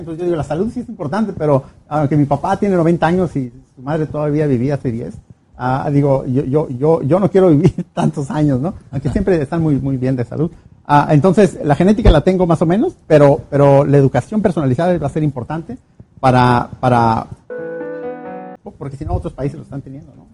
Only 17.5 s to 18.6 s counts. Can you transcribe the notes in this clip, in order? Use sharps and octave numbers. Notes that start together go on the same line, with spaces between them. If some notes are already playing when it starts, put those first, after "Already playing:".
Already playing: A3 C4 B4
E3
D4
B3
F#3